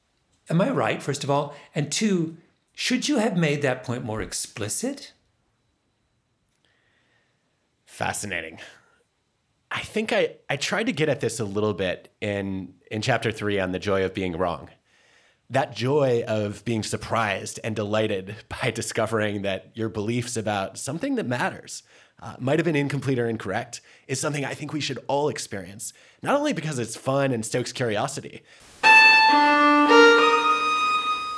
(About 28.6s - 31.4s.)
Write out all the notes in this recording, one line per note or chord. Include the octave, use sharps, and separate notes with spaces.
A5
D4
A#4
D#6